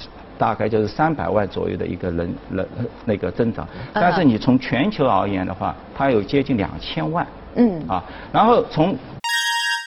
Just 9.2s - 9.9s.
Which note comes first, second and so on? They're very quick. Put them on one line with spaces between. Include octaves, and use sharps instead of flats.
A#5 G#6 G6